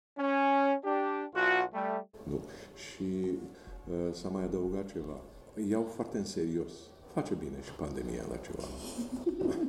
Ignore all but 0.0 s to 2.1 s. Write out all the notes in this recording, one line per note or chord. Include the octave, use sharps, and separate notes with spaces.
C#4
D4 G4
B1 F4 F#4
G3 A3